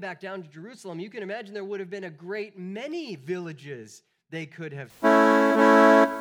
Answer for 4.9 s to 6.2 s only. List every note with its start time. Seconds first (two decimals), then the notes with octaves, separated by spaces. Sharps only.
5.03 A3 C#4 E4
5.55 A3 C#4 E4